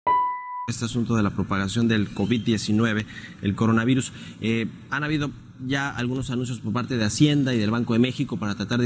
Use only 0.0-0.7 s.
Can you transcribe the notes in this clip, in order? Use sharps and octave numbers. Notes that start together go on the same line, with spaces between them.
B5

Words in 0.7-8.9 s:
este asunto de la propagación del COVID-19, el coronavirus. Eh, han habido ya algunos anuncios por parte de Hacienda y del Banco de México para tratar de